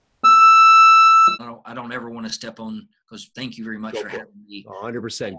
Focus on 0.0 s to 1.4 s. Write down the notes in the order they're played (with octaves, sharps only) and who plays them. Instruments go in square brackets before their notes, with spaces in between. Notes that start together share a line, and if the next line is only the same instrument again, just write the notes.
[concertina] E6